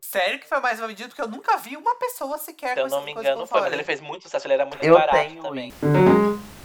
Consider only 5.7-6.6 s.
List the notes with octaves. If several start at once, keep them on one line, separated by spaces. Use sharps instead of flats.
D3
F#3
G#3